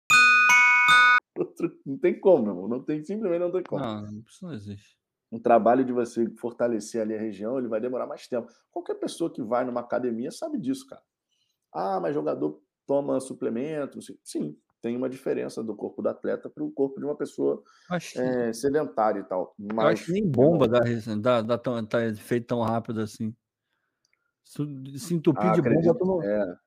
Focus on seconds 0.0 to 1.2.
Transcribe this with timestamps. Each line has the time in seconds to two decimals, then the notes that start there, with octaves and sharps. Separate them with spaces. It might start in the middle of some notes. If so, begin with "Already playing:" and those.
0.10 D#6 F#6 D#7
0.49 B5 C#7
0.88 D#6 F#6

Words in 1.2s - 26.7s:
outra não tem como, meu irmão, não tem, simplesmente não tem como. Não, isso não existe. um trabalho de você fortalecer ali a região, ele vai demorar mais tempo. Qualquer pessoa que vai numa academia sabe disso, cara. Ah, mas jogador toma suplemento. Sim, tem uma diferença do corpo do atleta para o corpo de uma pessoa acho... é, sedentária e tal. Mas Eu acho que nem bomba dá, dá, dá tão, tá feito tão rápido assim. Se entupir ah, de bomba, tu não, é.